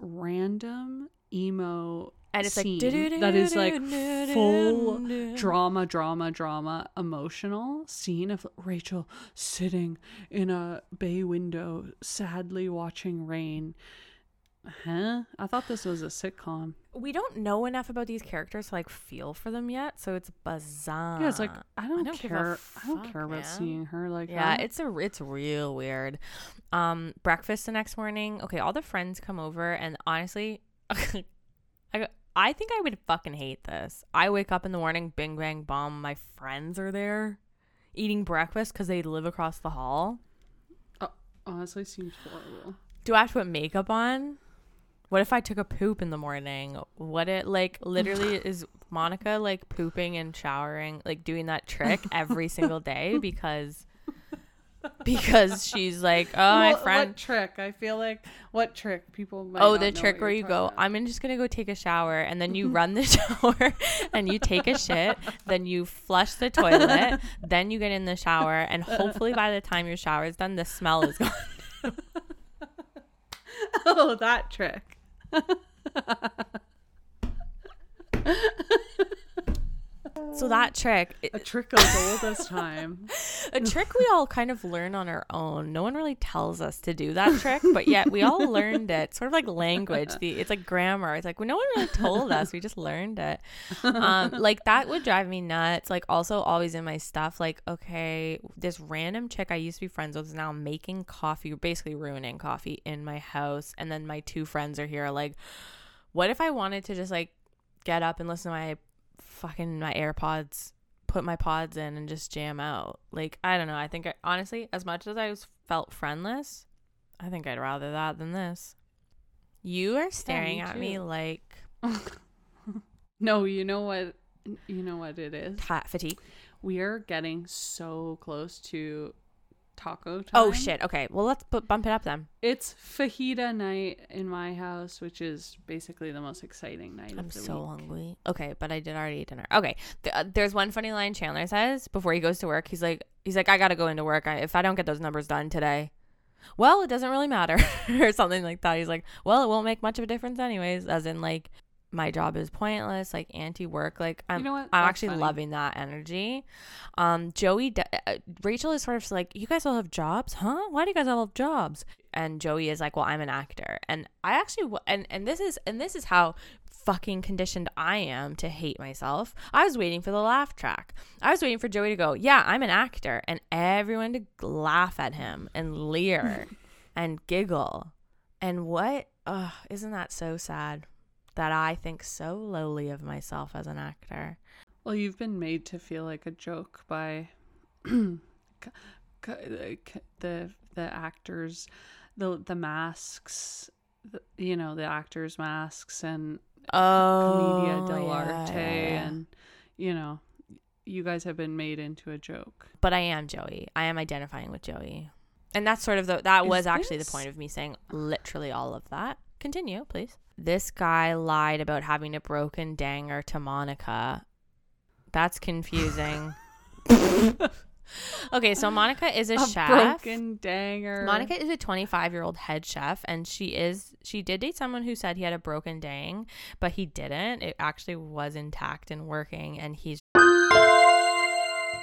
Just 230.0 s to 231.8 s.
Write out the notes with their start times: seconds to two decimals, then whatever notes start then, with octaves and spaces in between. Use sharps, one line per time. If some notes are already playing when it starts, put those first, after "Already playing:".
230.15 F4 D#6 F#6 G6
230.51 A4 E5 F5 C6 C7